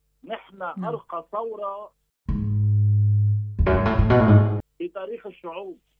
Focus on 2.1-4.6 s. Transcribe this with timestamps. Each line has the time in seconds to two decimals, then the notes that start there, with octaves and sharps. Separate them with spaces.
2.29 G#2
3.59 E2
3.66 F#2
3.74 G#2
3.85 A2
3.98 A2
4.10 B2
4.20 A2
4.28 G#2